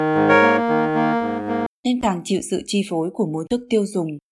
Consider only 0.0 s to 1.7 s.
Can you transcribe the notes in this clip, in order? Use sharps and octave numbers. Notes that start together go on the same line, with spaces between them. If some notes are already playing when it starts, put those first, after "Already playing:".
Already playing: D#3
G#2
A#4 C#5
A#3
D#3
A#3
G#2
A#3